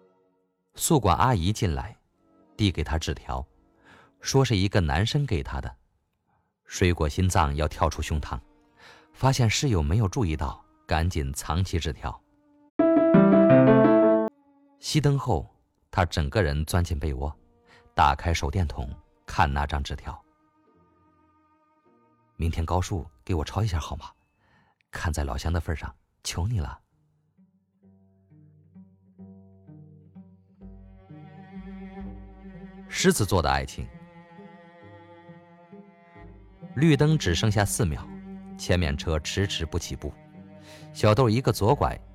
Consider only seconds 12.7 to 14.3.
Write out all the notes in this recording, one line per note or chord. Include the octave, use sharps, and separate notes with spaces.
E4
E4
G3
E4
C3
A3
E4
A3